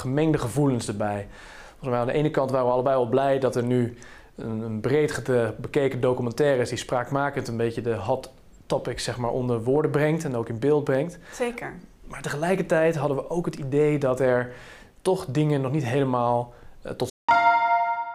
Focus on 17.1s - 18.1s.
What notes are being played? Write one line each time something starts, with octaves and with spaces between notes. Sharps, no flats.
F5 A#5